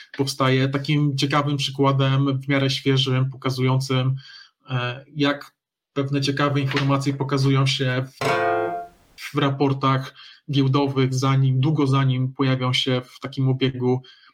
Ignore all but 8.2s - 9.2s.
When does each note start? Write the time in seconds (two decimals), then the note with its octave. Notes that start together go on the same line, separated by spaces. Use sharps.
8.21 C3
8.25 A2
8.28 F3